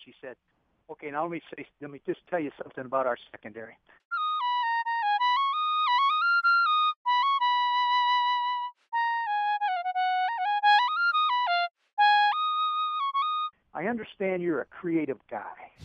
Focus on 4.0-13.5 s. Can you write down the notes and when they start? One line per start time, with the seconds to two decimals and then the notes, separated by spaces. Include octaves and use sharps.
4.11 F6
4.17 D#6
4.40 B5
4.63 A#5
4.85 A#5
5.02 G#5
5.19 B5
5.36 C#6
5.53 D#6
5.87 B5
5.98 C#6
6.10 D#6
6.21 F6
6.43 F6
6.66 D#6
7.06 B5
7.23 C#6
7.40 B5
8.93 A#5
9.27 G#5
9.60 G#5
9.68 F#5
9.76 F5
9.84 F#5
9.94 F#5
10.28 A#5
10.38 F#5
10.45 G#5
10.62 G#5
10.79 B5
10.88 D#6
10.96 F6
11.13 D#6
11.29 B5
11.47 F5
11.98 G#5
12.32 D#6
13.00 C#6
13.14 C#6
13.22 D#6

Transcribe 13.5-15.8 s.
I understand you're a creative guy.